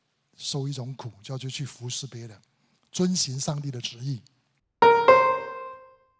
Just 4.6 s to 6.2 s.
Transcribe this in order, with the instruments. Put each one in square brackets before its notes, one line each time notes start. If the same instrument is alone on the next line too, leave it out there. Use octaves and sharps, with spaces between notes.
[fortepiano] A#4
C5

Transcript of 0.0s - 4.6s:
受一种苦，叫做去服侍别人，遵行上帝的旨意。